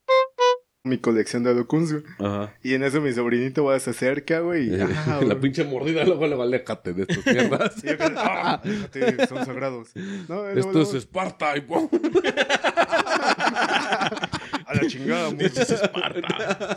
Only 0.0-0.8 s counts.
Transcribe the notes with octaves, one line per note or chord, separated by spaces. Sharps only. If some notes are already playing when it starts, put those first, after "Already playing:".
C5
B4